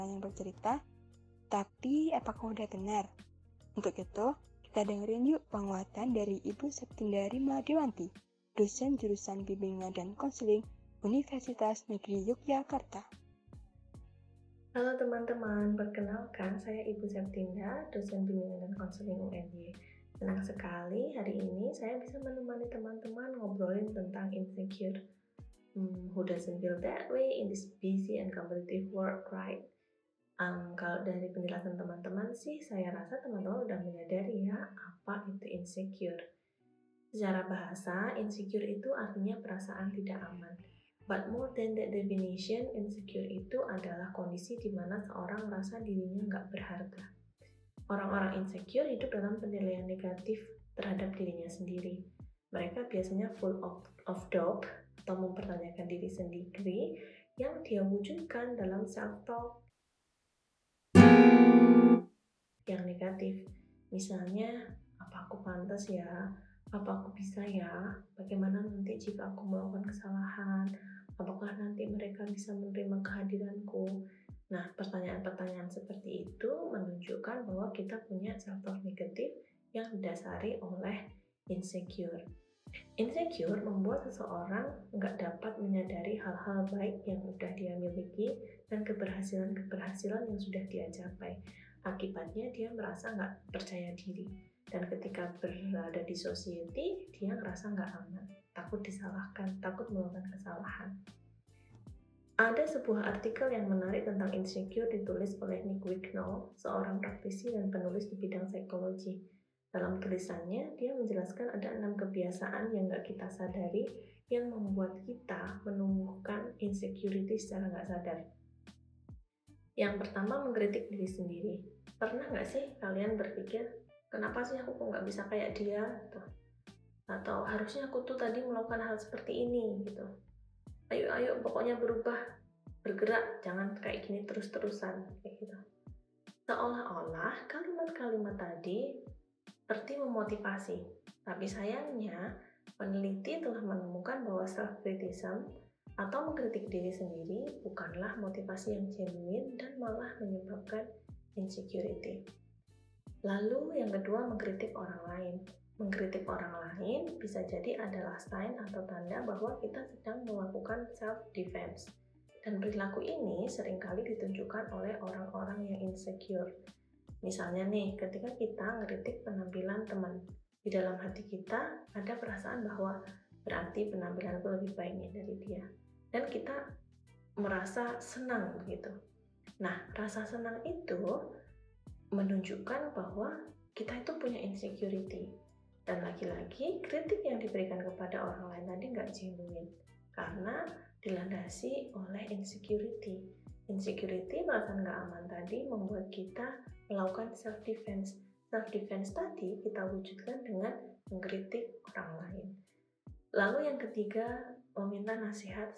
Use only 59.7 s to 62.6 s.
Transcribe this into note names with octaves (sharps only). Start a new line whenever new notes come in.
F3 G#3 A#3 B3 G4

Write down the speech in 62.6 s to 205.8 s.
yang negatif. Misalnya, apa aku pantas ya? Apa aku bisa ya? Bagaimana nanti jika aku melakukan kesalahan? Apakah nanti mereka bisa menerima kehadiranku? Nah, pertanyaan-pertanyaan seperti itu menunjukkan bahwa kita punya self-talk negatif yang didasari oleh insecure. Insecure membuat seseorang nggak dapat menyadari hal-hal baik yang sudah dia miliki dan keberhasilan-keberhasilan yang sudah dia capai. Akibatnya dia merasa nggak percaya diri. Dan ketika berada di society, dia ngerasa nggak aman takut disalahkan, takut melakukan kesalahan. Ada sebuah artikel yang menarik tentang insecure ditulis oleh Nick Wicknell, seorang praktisi dan penulis di bidang psikologi. Dalam tulisannya, dia menjelaskan ada enam kebiasaan yang nggak kita sadari yang membuat kita menumbuhkan insecurity secara nggak sadar. Yang pertama, mengkritik diri sendiri. Pernah nggak sih kalian berpikir, kenapa sih aku kok nggak bisa kayak dia? Tuh atau harusnya aku tuh tadi melakukan hal seperti ini gitu ayo ayo pokoknya berubah bergerak jangan kayak gini terus-terusan gitu seolah-olah kalimat-kalimat tadi seperti memotivasi tapi sayangnya peneliti telah menemukan bahwa self-criticism atau mengkritik diri sendiri bukanlah motivasi yang genuine dan malah menyebabkan insecurity. Lalu yang kedua mengkritik orang lain. Mengkritik orang lain bisa jadi adalah sign atau tanda bahwa kita sedang melakukan self-defense. Dan perilaku ini sering kali ditunjukkan oleh orang-orang yang insecure. Misalnya nih, ketika kita ngeritik penampilan teman, di dalam hati kita ada perasaan bahwa berarti penampilanku lebih baiknya dari dia. Dan kita merasa senang begitu. Nah, rasa senang itu menunjukkan bahwa kita itu punya insecurity dan lagi-lagi, kritik yang diberikan kepada orang lain tadi nggak genuine karena dilandasi oleh insecurity. Insecurity, perasaan nggak aman tadi membuat kita melakukan self-defense. Self-defense tadi kita wujudkan dengan mengkritik orang lain. Lalu yang ketiga, meminta nasihat